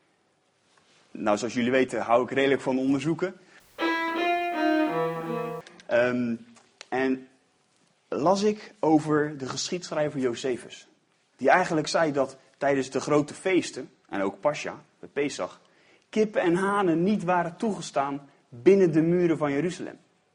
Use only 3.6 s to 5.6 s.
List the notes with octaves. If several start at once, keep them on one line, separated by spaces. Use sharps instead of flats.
E4
F4
D#4 F4
E3
E3 A#3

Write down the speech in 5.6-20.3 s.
Ehm, en las ik over de geschiedschrijver Josephus. Die eigenlijk zei dat tijdens de grote feesten, en ook Pascha, bij Pesach, kippen en hanen niet waren toegestaan binnen de muren van Jeruzalem.